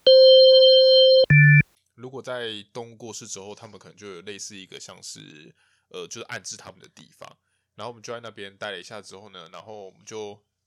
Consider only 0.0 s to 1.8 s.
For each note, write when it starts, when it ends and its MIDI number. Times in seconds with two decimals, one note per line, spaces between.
0.07 1.24 72
1.30 1.61 50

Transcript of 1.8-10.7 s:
如果在动物过世之后，他们可能就有类似一个像是呃，就是安置他们的地方。然后我们就在那边待了一下之后呢，然后我们就